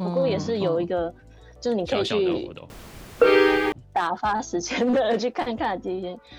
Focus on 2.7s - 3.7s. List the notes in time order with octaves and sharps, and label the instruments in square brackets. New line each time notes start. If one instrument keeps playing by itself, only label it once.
[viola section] D#4 G4 G#4 [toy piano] B4